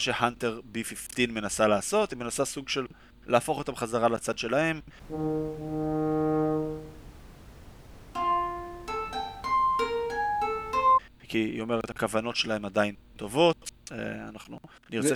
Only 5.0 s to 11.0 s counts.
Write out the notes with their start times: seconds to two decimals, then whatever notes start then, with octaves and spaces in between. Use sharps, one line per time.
5.10 D#3
5.57 D#3
8.15 F4
8.88 A4
9.13 G5
9.44 C6
9.79 A#4
10.10 G#5
10.41 A4
10.73 C5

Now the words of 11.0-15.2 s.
כי היא אומרת הכוונות שלהם עדיין טובות, אה, אנחנו נרצה